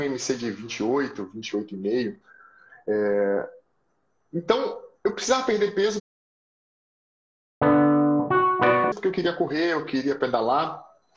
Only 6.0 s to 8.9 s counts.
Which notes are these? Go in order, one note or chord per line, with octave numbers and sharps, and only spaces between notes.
D3 B3
F#4
B3 F#4 D5